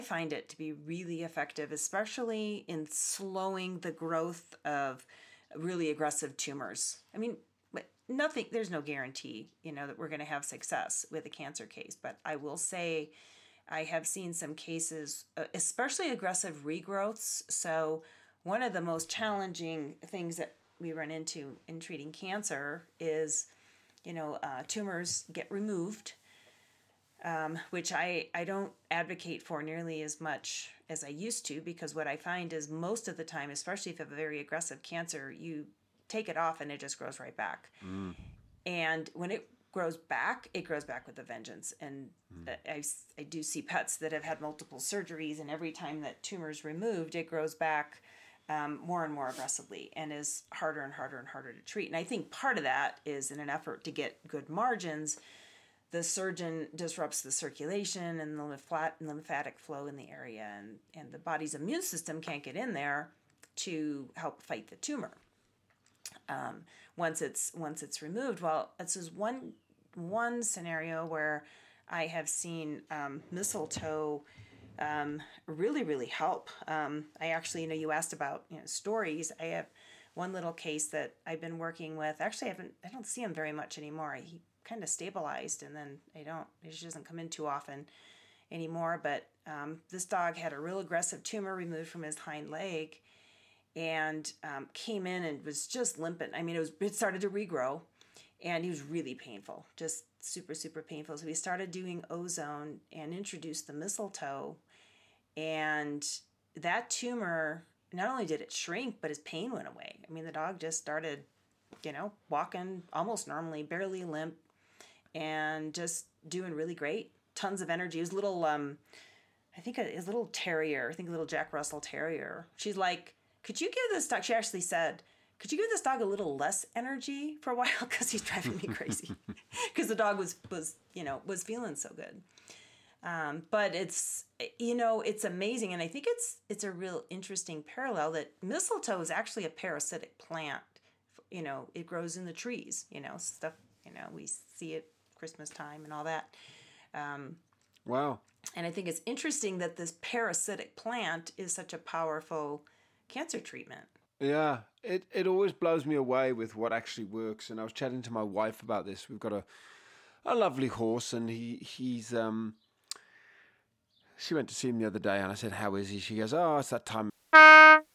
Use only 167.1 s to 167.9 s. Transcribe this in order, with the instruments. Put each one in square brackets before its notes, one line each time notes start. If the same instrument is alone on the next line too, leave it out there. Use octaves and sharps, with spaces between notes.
[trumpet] D#4